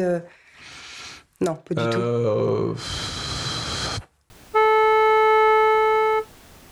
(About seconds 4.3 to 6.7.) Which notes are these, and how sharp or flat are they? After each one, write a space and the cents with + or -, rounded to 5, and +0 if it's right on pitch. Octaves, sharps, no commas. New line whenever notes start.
A4 -15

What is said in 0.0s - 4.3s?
euh, Non, pas du tout. Euh,